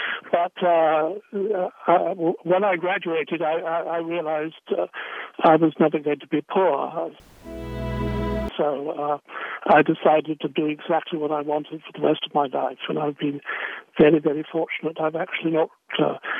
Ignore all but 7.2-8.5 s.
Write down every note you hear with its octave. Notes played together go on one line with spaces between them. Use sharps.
B1 B2 G#3 B3 E4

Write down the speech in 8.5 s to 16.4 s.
So uh, I decided to do exactly what I wanted for the rest of my life, and I've been very, very fortunate. I've actually not uh,